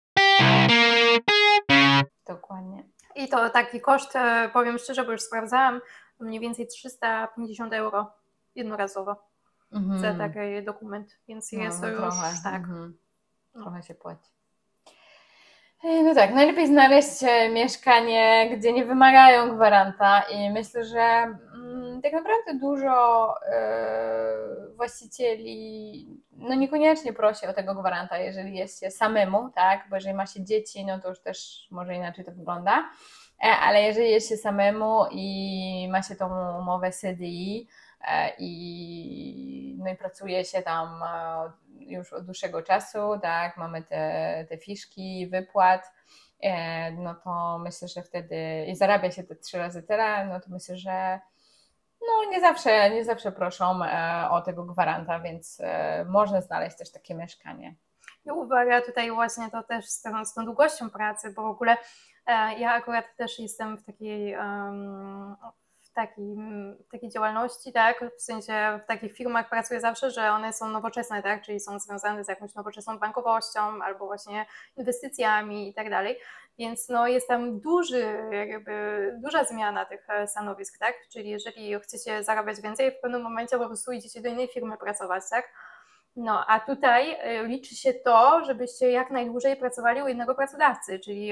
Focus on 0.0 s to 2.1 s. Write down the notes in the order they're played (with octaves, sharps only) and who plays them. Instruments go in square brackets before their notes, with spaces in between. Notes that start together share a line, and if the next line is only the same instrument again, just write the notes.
[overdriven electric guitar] G4
C2
A#3
G#4
C#3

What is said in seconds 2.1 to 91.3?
Dokładnie. I to taki koszt, e, powiem szczerze, bo już sprawdzałam, mniej więcej 350 euro jednorazowo mhm. za taki dokument, więc no, jest to no już trochę. tak. Mhm. No. Trochę się płaci. E, no tak, najlepiej znaleźć mieszkanie, gdzie nie wymagają gwaranta i myślę, że tak naprawdę dużo yy, właścicieli no niekoniecznie prosi o tego gwaranta, jeżeli jest się samemu, tak, bo jeżeli ma się dzieci, no to już też może inaczej to wygląda, e, ale jeżeli jest się samemu i ma się tą umowę CDI e, i, no i pracuje się tam e, już od dłuższego czasu, tak, mamy te, te fiszki wypłat, no to myślę, że wtedy i zarabia się te trzy razy tyle, no to myślę, że no nie zawsze, nie zawsze proszą e, o tego gwaranta, więc e, można znaleźć też takie mieszkanie. I uwaga tutaj właśnie to też z tą, z tą długością pracy, bo w ogóle e, ja akurat też jestem w takiej w takiej, takiej działalności, tak, w sensie w takich firmach pracuję zawsze, że one są nowoczesne, tak, czyli są związane z jakąś nowoczesną bankowością albo właśnie inwestycjami i tak dalej. Więc no, jest tam duży, jakby, duża zmiana tych e, stanowisk, tak? Czyli jeżeli chcecie zarabiać więcej, w pewnym momencie po prostu idziecie do innej firmy pracować, tak? No, a tutaj e, liczy się to, żebyście jak najdłużej pracowali u jednego pracodawcy, czyli